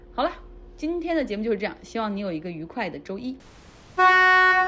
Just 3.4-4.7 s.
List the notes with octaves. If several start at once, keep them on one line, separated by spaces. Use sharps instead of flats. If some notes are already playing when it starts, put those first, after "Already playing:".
F#4